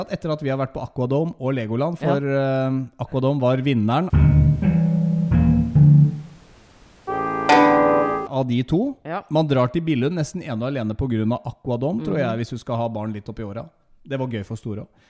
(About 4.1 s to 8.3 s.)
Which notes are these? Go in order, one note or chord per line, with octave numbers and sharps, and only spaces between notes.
D#1 D2 G2 B2
E3 F#3 G3
D#1 E3 A#3
D3 F3 A3
A1 G4 G#4
D3 B3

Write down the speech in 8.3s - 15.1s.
av de to. Ja. Man drar til Billund nesten ene og alene pga. Aquadome, tror Mhm. jeg, hvis du skal ha barn litt oppi åra. Det var gøy for store òg.